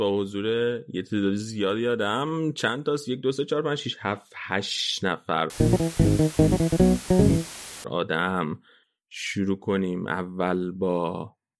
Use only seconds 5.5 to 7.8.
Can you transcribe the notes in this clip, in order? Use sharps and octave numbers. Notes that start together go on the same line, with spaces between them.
A#1 A#2 D#3
F#3
E3
G#1 E3
G#2
D#3
G#1 G#2 D#3
F#3
E3
E3
B1 B2 F#3
F#3
G#1 F#2 C#3 G#3
E3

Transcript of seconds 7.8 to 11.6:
آدم شروع کنیم. اول با